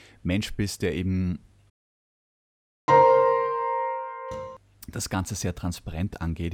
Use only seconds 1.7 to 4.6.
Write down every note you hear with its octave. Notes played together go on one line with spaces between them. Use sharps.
A#4 C5 A#5 C6